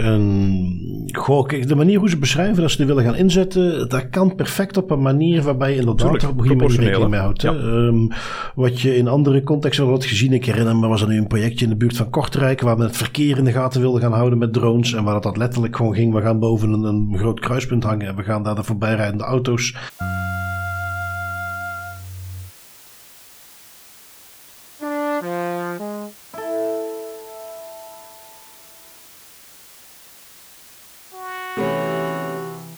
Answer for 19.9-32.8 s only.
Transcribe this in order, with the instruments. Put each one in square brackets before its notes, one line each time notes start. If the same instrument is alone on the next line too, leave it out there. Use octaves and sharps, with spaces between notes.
[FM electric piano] F#2 [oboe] F5
[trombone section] D4
F3
G#3
[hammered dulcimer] E4 A4
[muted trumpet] F#4
[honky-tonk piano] C3 [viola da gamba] E3 [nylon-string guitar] A3 B3 C#4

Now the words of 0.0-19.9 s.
En, goh, kijk, de manier hoe ze beschrijven dat ze die willen gaan inzetten, dat kan perfect op een manier waarbij je inderdaad er op een rekening mee houdt. Ja. Um, wat je in andere contexten al had gezien, ik herinner me, was er nu een projectje in de buurt van Kortrijk, waar men het verkeer in de gaten wilde gaan houden met drones, en waar dat letterlijk gewoon ging, we gaan boven een, een groot kruispunt hangen, en we gaan daar de voorbijrijdende auto's